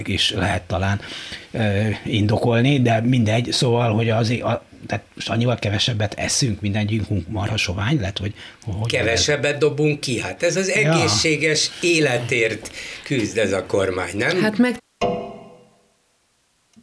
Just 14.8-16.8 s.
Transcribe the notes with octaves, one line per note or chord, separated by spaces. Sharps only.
E3 F3 G3 G#3 C4 D#4